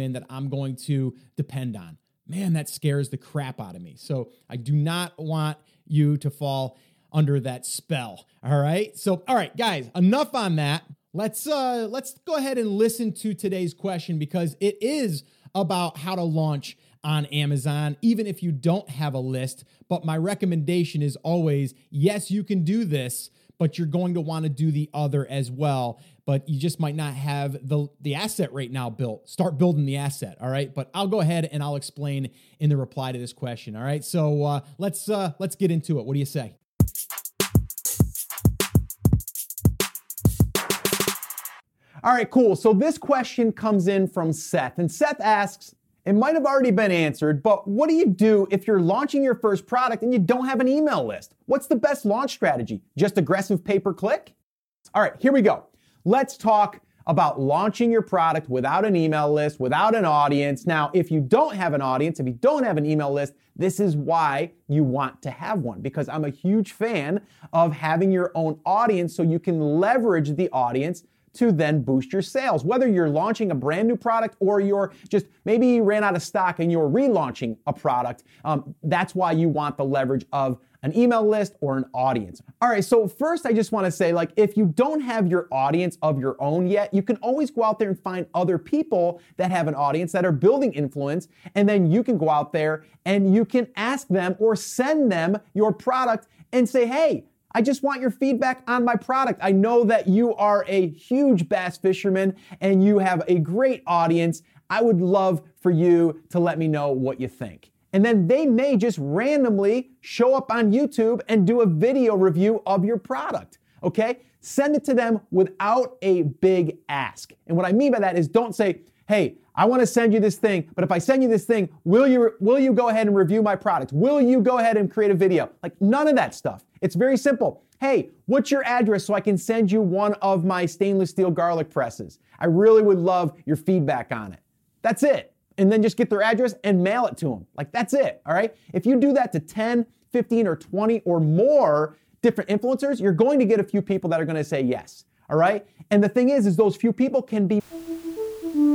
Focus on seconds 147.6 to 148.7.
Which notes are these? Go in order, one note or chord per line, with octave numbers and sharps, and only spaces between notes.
E4
E4
E4
A4
E4
D4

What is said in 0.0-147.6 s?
in that I'm going to depend on. Man, that scares the crap out of me. So I do not want you to fall under that spell. All right. So, all right, guys, enough on that. Let's uh let's go ahead and listen to today's question because it is about how to launch on Amazon, even if you don't have a list. But my recommendation is always yes, you can do this, but you're going to want to do the other as well. But you just might not have the, the asset right now built. Start building the asset. All right. But I'll go ahead and I'll explain in the reply to this question. All right. So uh, let's uh, let's get into it. What do you say? All right, cool. So this question comes in from Seth, and Seth asks, it might have already been answered, but what do you do if you're launching your first product and you don't have an email list? What's the best launch strategy? Just aggressive pay per click? All right, here we go. Let's talk about launching your product without an email list, without an audience. Now, if you don't have an audience, if you don't have an email list, this is why you want to have one because I'm a huge fan of having your own audience so you can leverage the audience to then boost your sales. Whether you're launching a brand new product or you're just maybe you ran out of stock and you're relaunching a product, um, that's why you want the leverage of an email list or an audience. All right, so first I just want to say like if you don't have your audience of your own yet, you can always go out there and find other people that have an audience that are building influence and then you can go out there and you can ask them or send them your product and say, "Hey, I just want your feedback on my product. I know that you are a huge bass fisherman and you have a great audience. I would love for you to let me know what you think. And then they may just randomly show up on YouTube and do a video review of your product. Okay? Send it to them without a big ask. And what I mean by that is don't say, hey, I want to send you this thing, but if I send you this thing, will you will you go ahead and review my product? Will you go ahead and create a video? Like none of that stuff. It's very simple. Hey, what's your address so I can send you one of my stainless steel garlic presses? I really would love your feedback on it. That's it. And then just get their address and mail it to them. Like that's it. All right. If you do that to 10, 15, or 20 or more different influencers, you're going to get a few people that are going to say yes. All right. And the thing is, is those few people can be